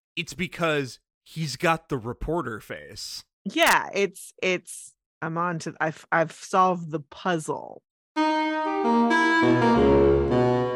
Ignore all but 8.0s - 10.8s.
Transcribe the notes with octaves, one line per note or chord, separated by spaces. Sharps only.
D#4
G4
A#3
E4
B2
A#3
C#2
B2